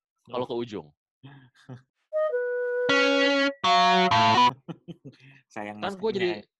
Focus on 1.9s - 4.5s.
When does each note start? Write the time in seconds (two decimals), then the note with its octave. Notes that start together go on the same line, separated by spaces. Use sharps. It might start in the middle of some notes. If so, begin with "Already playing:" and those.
2.13 D#5
2.31 B4
2.89 C#4
3.64 F#3 F5
4.11 A2 F5
4.35 B3 F#4 B4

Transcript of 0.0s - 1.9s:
kalau ke ujung.